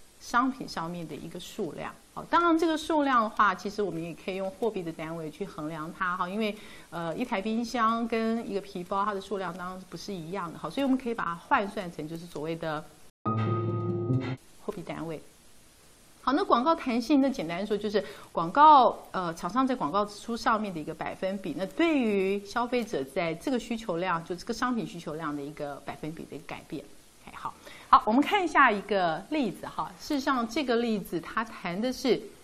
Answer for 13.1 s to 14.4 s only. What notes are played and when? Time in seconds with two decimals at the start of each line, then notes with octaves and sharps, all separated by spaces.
13.26 A2 D#6
13.47 F3
13.68 F3
13.88 F3
14.09 C3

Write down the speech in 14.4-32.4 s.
货币单位。好，那广告弹性，那简单说就是广告，呃，厂商在广告支出上面的一个百分比，那对于消费者在这个需求量，就这个商品需求量的一个百分比的一个改变。OK，好，好，我们看一下一个例子哈。事实上，这个例子它谈的是